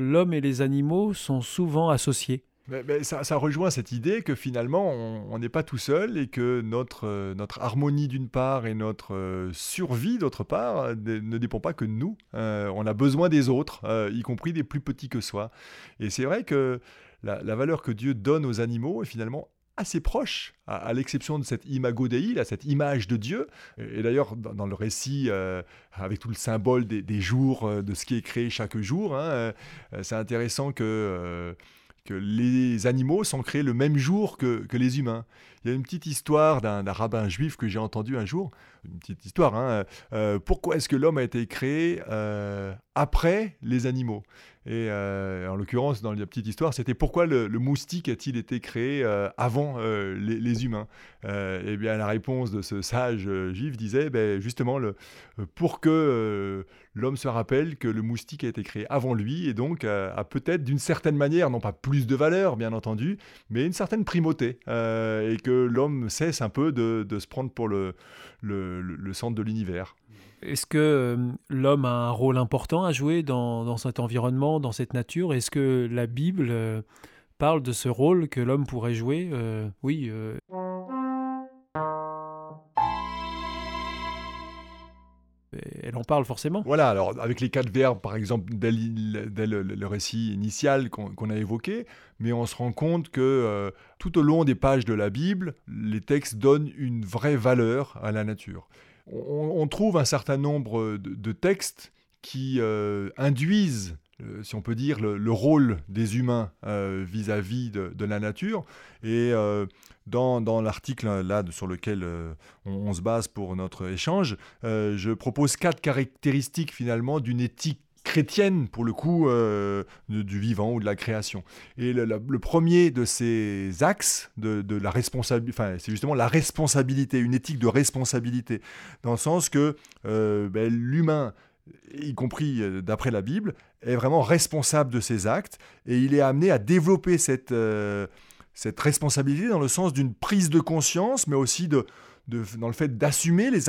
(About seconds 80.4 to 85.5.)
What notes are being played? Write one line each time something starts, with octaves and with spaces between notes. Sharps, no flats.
F#3
C4
D#3
B1 E4 G#5 A5 C6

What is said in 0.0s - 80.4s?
l'homme et les animaux sont souvent associés. Mais, ça, rejoint cette idée que finalement on n'est pas tout seul et que notre, euh, notre harmonie d'une part et notre survie d'autre part ne dépend pas que de nous. on a besoin des autres, y compris des plus petits que soi. Et c'est vrai que la, valeur que Dieu donne aux animaux est finalement assez proche, à, l'exception de cette imago Dei, cette image de Dieu. Et, d'ailleurs, dans, le récit, euh, avec tout le symbole des, jours, euh, de ce qui est créé chaque jour, hein, euh, c'est intéressant que que les animaux sont créés le même jour que, que les humains. Il y a une petite histoire d'un rabbin juif que j'ai entendu un jour, une petite histoire, hein, euh, pourquoi est-ce que l'homme a été créé euh, après les animaux? Et euh, en l'occurrence, dans la petite histoire, c'était pourquoi le, moustique a-t-il été créé avant les, humains? Eh bien, la réponse de ce sage juif disait, ben, justement, pour que l'homme se rappelle que le moustique a été créé avant lui et donc a peut-être d'une certaine manière, non pas plus de valeur, bien entendu, mais une certaine primauté et que l'homme cesse un peu de, se prendre pour le, centre de l'univers. Est-ce que euh, l'homme a un rôle important à jouer dans, cet environnement, dans cette nature? Est-ce que la Bible euh, parle de ce rôle que l'homme pourrait jouer? Euh, Oui,